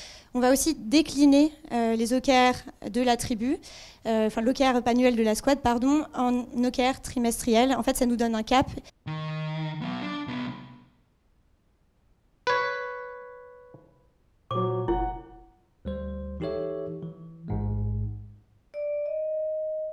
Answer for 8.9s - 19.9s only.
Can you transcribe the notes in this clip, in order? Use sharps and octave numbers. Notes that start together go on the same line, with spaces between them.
D#3
F#3 B3
D4
C2 B3
B4 C#5
A#2 F#3 C5 D6
F1 E4 F#5
D2 G3 C5
E3 D#4 G4 A4 C#5 E5
E3
A1 G#2 G#3
D5
D#5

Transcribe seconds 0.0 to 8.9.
On va aussi décliner les OKR de la tribu, enfin l'OKR annuel de la squad, pardon, en OKR trimestriel. En fait, ça nous donne un cap